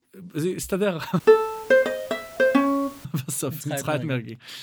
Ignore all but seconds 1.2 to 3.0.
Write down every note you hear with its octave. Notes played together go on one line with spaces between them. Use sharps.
A4
C5
D#5
E5
C5
C#4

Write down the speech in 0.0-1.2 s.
זה הסתדר